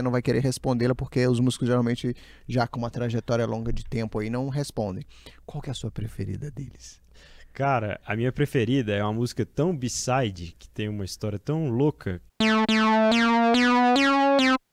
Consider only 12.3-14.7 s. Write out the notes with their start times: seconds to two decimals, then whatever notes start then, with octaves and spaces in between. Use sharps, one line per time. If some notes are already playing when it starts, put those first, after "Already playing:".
12.40 A3
12.69 A3
13.12 A#3
13.54 B3
13.96 C#4
14.39 C4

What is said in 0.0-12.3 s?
não vai querer respondê-la, porque os músicos geralmente, já com uma trajetória longa de tempo aí, não respondem. Qual que é a sua preferida deles? Cara, a minha preferida é uma música tão b-side, que tem uma história tão louca,